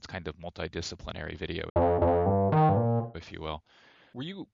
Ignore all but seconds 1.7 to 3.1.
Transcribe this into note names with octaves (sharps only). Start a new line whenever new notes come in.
F2
F2
G2
D#3
G2
A#2